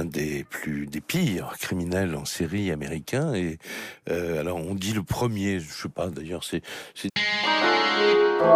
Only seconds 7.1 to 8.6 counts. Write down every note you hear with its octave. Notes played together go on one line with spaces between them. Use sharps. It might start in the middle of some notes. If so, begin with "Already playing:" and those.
G#3
D#4 D5 A5
C#4 F4 A4 F#5
G#4
E3 A3 C5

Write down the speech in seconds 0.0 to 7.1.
des plus des pires criminels en série américains. Et euh, alors on dit le premier, je sais pas. D'ailleurs c'est c'est